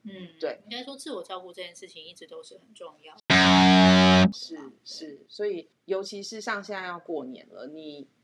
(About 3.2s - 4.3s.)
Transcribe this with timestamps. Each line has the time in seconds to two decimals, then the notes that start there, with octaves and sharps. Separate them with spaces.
3.30 F#2